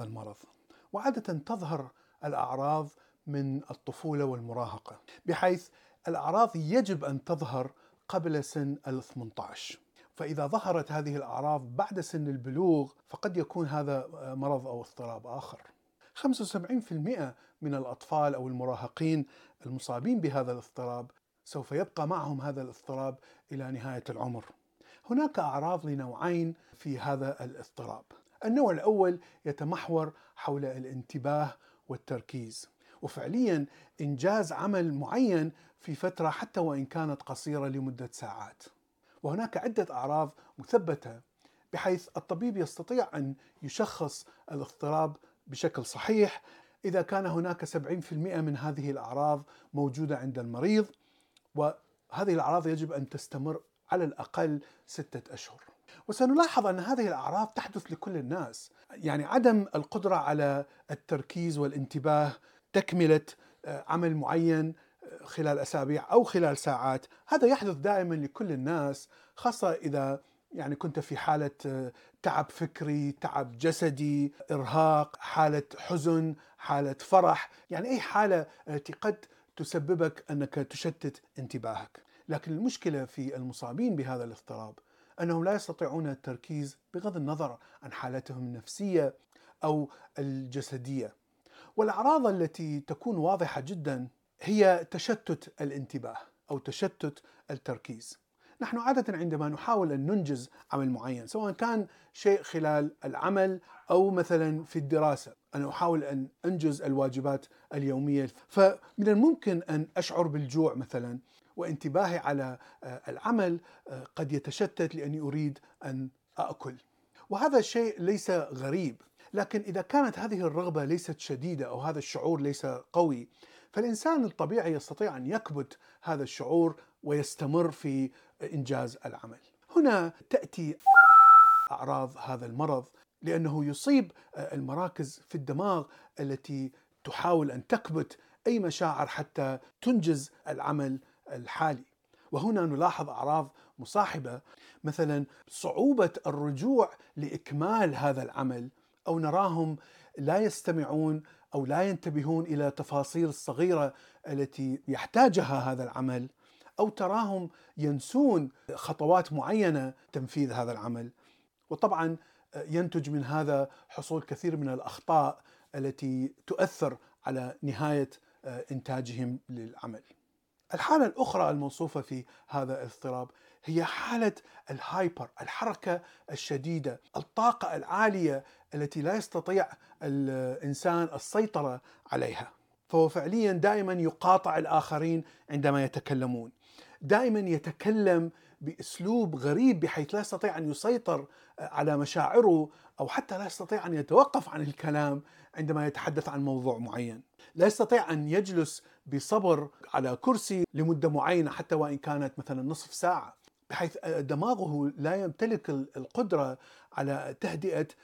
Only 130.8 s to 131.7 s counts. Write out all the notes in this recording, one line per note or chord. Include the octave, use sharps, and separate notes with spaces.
G5
F6
E6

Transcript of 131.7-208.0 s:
أعراض هذا المرض لأنه يصيب المراكز في الدماغ التي تحاول أن تكبت أي مشاعر حتى تنجز العمل الحالي. وهنا نلاحظ أعراض مصاحبة مثلا صعوبة الرجوع لإكمال هذا العمل أو نراهم لا يستمعون أو لا ينتبهون إلى تفاصيل الصغيرة التي يحتاجها هذا العمل أو تراهم ينسون خطوات معينة تنفيذ هذا العمل وطبعا ينتج من هذا حصول كثير من الأخطاء التي تؤثر على نهاية إنتاجهم للعمل. الحالة الأخرى الموصوفة في هذا الاضطراب هي حالة الهايبر الحركة الشديدة الطاقة العالية التي لا يستطيع الإنسان السيطرة عليها. فهو فعليا دائما يقاطع الآخرين عندما يتكلمون. دائما يتكلم بأسلوب غريب بحيث لا يستطيع أن يسيطر على مشاعره أو حتى لا يستطيع أن يتوقف عن الكلام عندما يتحدث عن موضوع معين. لا يستطيع أن يجلس بصبر على كرسي لمدة معينة حتى وإن كانت مثلا نصف ساعة. بحيث دماغه لا يمتلك القدرة على تهدئة